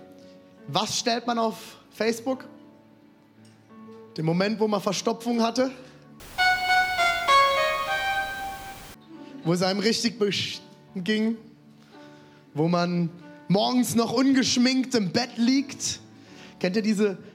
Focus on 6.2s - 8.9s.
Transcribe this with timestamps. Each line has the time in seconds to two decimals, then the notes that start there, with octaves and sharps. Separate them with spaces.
6.38 F#5
6.69 F#5
6.98 F5
7.28 C#5
7.57 D#5
7.88 G5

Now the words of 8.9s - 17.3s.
wo es einem richtig ging, wo man morgens noch ungeschminkt im Bett liegt. Kennt ihr diese,